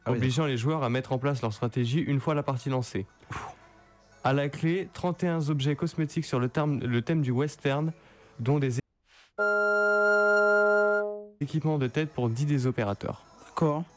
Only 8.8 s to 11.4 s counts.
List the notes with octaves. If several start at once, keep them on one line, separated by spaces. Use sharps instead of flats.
G#3 F6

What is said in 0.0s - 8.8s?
Ah oui, obligeant les joueurs à mettre en place leur stratégie une fois la partie lancée. À la clé, 31 objets cosmétiques sur le, terme- le thème du western, dont des